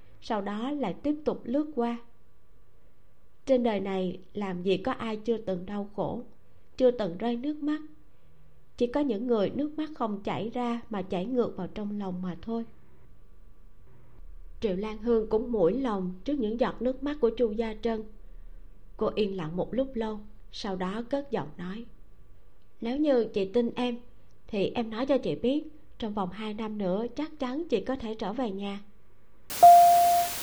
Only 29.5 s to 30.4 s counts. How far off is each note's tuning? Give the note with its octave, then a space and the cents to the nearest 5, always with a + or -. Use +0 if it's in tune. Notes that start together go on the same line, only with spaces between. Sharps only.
F5 -5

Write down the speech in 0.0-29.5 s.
sau đó lại tiếp tục lướt qua. Trên đời này làm gì có ai chưa từng đau khổ, chưa từng rơi nước mắt. Chỉ có những người nước mắt không chảy ra mà chảy ngược vào trong lòng mà thôi triệu lan hương cũng mũi lòng trước những giọt nước mắt của chu gia trân. Cô yên lặng một lúc lâu, sau đó cất giọng nói. Nếu như chị tin em, thì em nói cho chị biết, trong vòng hai năm nữa chắc chắn chị có thể trở về nhà.